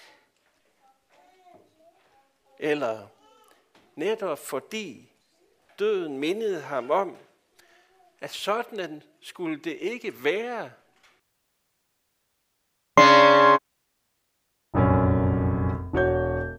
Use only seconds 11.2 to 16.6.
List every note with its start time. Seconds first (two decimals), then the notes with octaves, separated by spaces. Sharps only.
12.97 C#3 C#4 D4 C6
14.74 F1 A#1 F#2 C#4
15.93 E1 F#4 C#5 G6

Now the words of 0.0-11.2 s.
Eller netop fordi døden mindede ham om, at sådan skulle det ikke være